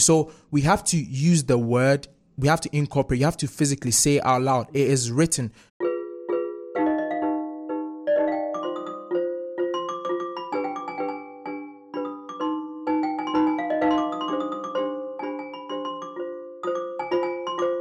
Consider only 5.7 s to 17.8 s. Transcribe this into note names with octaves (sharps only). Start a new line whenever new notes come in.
F4 G#4 B4
F4 G#4 B4
D#4 G4 B4 F5
D#5
D#5
F5
D#4 G4 B4
D#4 G4 B4
D5
D#4 G4 B4 D#5
F5
G5
D6
F4 C5 C6
D#6
D#6
F4 C5
F4 C5
C6
D6
F4 C5 D6
D6
B5
D4 G4 B4 G#5
G5
D6
G#5
D4 G4 B4 G5
G#5
D4 G4 B4 G#5
D4 G4 B4 B5
D#6
D6
D#4 B4 C6
D#4 B4 G#5
G5
G#5
C6
D#4 B4 B5
G#5
F5
D#5
D#4 B4 F5
C6
D6
D#6
C6
D4 G4 C5 D6
D#6
D#6
D6
D4 G4 C5 C6
G#5
D4 G4 C5 B5
G#5
B5
D4 G4 C5 C6
C6
D6
F4 C5
F4 C5 D#6
D6
G#5
F4 C5 B5
G#5
C6
F4 C5 D6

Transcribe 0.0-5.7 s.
So we have to use the word. We have to incorporate. You have to physically say out loud. It is written.